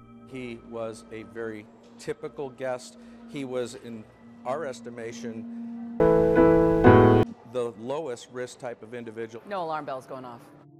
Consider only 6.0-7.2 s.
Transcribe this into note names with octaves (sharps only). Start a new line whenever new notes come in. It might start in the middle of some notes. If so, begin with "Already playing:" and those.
Already playing: E3 A3 E4 B4
E3 A3 E4 B4
A2 G#3 B3 F#4